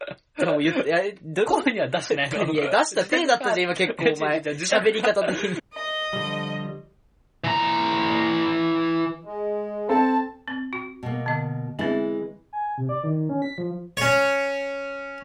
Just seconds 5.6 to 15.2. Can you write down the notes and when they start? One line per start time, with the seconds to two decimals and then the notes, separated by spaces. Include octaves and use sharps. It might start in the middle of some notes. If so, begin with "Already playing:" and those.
5.73 D#5
6.13 D3 F3 G3
7.44 E3 A#5
9.25 G#3
9.89 C4 A4 A5
10.48 C4
10.73 F#4
11.03 B2 A#3
11.26 D3 D#5
11.79 E3 G#3 B3 C4 E4
12.53 G#5
12.78 C3
12.89 D5
13.04 D#3
13.29 C#4
13.42 B6
13.58 F3
13.97 C#4 C#5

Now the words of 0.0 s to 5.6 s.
でも言って、いや、どこ声には出してないいや、出した手だったじゃん、今 結構お前。喋り方的に。